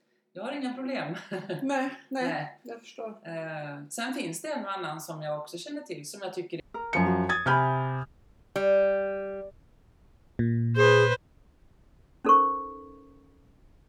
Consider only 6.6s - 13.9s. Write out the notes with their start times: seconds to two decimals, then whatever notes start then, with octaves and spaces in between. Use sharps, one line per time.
6.74 A#4
6.93 F#2 F3 C#7
7.06 F#4
7.29 D#6 G#6 A6
7.46 C3 E5 G#5 B5 F6 G6
8.56 G3
10.39 A#2
10.77 G#4 B4 C5
12.25 C#4 D#4 A4 A#4 C5 C#6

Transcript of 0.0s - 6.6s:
jag har inga problem. Nej, nej, Nej. jag förstår. Eh, sen finns det en och annan som jag också känner till som jag tycker